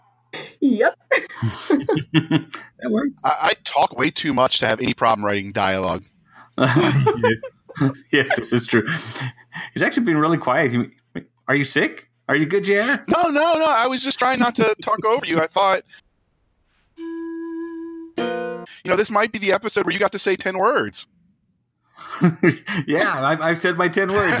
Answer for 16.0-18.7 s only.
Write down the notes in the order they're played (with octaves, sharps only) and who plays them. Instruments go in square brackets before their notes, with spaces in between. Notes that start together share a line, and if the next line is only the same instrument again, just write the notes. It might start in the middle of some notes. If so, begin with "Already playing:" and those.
[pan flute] E4
[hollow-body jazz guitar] F3 A#3 F4 [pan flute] B4